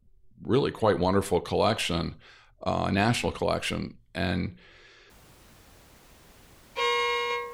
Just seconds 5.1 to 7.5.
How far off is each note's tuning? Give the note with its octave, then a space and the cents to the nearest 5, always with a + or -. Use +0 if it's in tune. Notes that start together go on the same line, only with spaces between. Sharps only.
A#4 +40 C#5 -45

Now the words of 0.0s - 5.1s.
really quite wonderful collection, uh, national collection, and